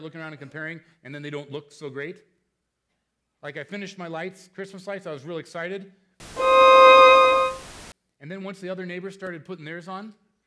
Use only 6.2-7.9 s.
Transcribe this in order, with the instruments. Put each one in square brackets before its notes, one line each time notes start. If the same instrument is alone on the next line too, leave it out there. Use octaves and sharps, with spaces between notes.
[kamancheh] C5 D#6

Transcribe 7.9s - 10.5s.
And then once the other neighbors started putting theirs on,